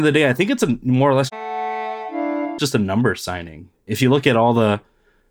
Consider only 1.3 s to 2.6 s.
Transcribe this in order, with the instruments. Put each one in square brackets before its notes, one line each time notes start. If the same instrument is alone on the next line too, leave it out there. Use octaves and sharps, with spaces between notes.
[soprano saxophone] A3 [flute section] F#5
[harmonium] D4 E4 [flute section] F5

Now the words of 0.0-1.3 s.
of the day, I think it's a more or less